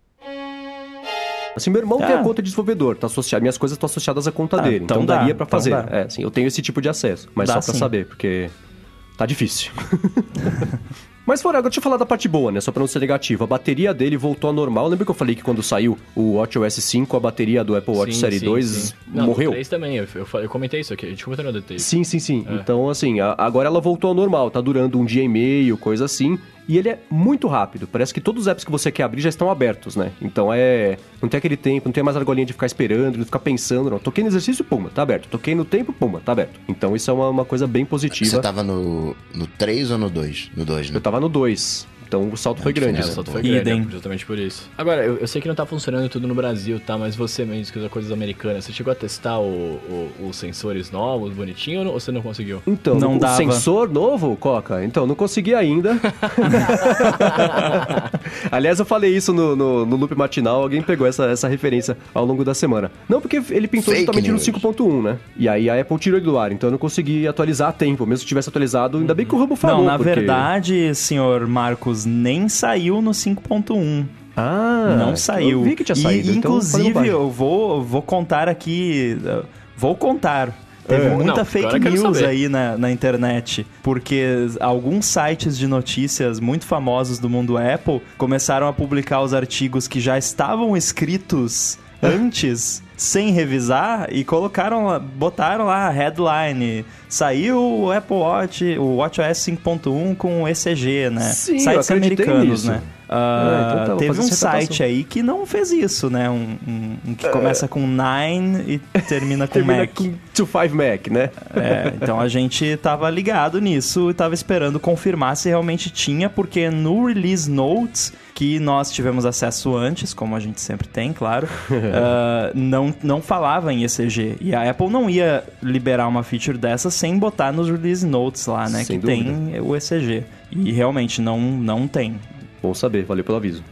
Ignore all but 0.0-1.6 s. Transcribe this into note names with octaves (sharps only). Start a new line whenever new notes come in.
C#4
G#4 A4 D#5 F5 A5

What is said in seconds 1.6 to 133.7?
Assim, meu irmão tem a conta de desenvolvedor, tá associado, minhas coisas estão associadas à conta ah, dele, então, então daria para então fazer. Então é, assim, eu tenho esse tipo de acesso, mas dá, só para saber, porque tá difícil. Mas fora, agora deixa eu falar da parte boa, né? Só pra não ser negativo. A bateria dele voltou ao normal. Lembra que eu falei que quando saiu o WatchOS 5, a bateria do Apple Watch sim, Série sim, 2 sim. morreu? Não, 3 também. Eu, eu, eu, comentei isso aqui. A gente comentou no DT. Sim, sim, sim. É. Então, assim, a, agora ela voltou ao normal. Tá durando um dia e meio, coisa assim. E ele é muito rápido. Parece que todos os apps que você quer abrir já estão abertos, né? Então é. Não tem aquele tempo, não tem mais argolinha de ficar esperando, de ficar pensando, não. Toquei no exercício, puma, tá aberto. Toquei no tempo, puma, tá aberto. Então isso é uma, uma coisa bem positiva. Você tava no, no 3 ou no 2? No 2, né? Eu tava no 2. Então o salto foi grande. É, o salto foi grande, é, justamente por isso. Agora, eu, eu, sei que não tá funcionando tudo no Brasil, tá? Mas você mesmo que usa coisas americanas, você chegou a testar o, o, os sensores novos, bonitinho, ou você não conseguiu? Então, não o dava. sensor novo, Coca? Então, não consegui ainda. Aliás, eu falei isso no, no, no, loop matinal, alguém pegou essa, essa referência ao longo da semana. Não, porque ele pintou Fake justamente news. no 5.1, né? E aí a Apple tirou ele do ar, então eu não consegui atualizar a tempo. Mesmo se tivesse atualizado, ainda bem que o Rambo falou. Não, na porque... verdade, senhor Marcos nem saiu no 5.1. Ah, não saiu. Eu vi que tinha saído. E, então inclusive, eu vou, vou contar aqui. Vou contar. Teve é, muita não, fake news aí na, na internet, porque alguns sites de notícias muito famosos do mundo Apple começaram a publicar os artigos que já estavam escritos antes, sem revisar, e colocaram, botaram lá a headline. Saiu o Apple Watch, o WatchOS 5.1 com ECG, né? Sim, Sites americanos, nisso. né? Uh, ah, então tá, teve um site aí que não fez isso, né? Um, um, um que começa com 9 e termina com termina Mac. com 25 Mac, né? É, então a gente tava ligado nisso e tava esperando confirmar se realmente tinha, porque no Release Notes, que nós tivemos acesso antes, como a gente sempre tem, claro, uh, não, não falava em ECG. E a Apple não ia liberar uma feature dessa sem botar nos Release Notes lá, né? Sem que dúvida. tem o ECG. E realmente não, não tem. Bom saber, valeu pelo aviso.